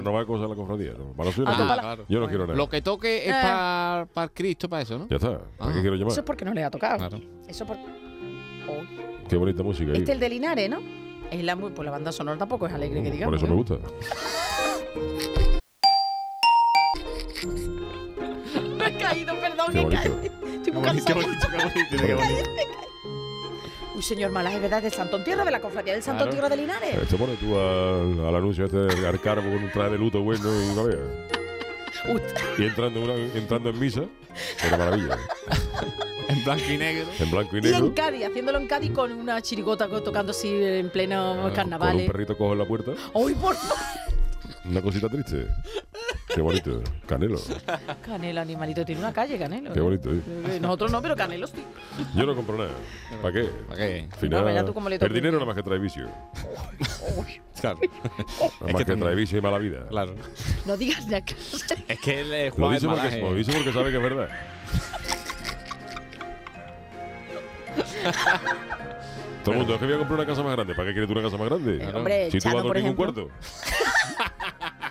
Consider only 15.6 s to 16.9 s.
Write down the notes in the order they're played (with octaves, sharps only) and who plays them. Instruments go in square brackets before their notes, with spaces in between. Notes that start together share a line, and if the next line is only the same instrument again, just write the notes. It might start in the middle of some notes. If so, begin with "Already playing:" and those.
[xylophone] G5
A#5
G5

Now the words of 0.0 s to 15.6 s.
renovar cosas de la cofradía. ¿no? La Ah, no. Yo no quiero nada. Lo que toque es Eh. Para el Cristo, para eso, ¿no? Ya está. ¿Para Ah. qué quiero llamar? Eso es porque no le ha tocado. Claro. Eso por... Oh. Qué bonita música. Este es el de Linares, ¿no? Es la, pues la banda sonora tampoco es alegre, que digamos. Por eso me ¿eh? gusta.